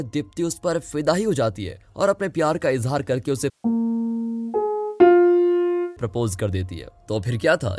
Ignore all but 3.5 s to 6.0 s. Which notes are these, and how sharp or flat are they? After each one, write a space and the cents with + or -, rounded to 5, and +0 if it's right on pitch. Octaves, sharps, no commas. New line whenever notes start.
A#3 -25
G#4 +25
F4 +10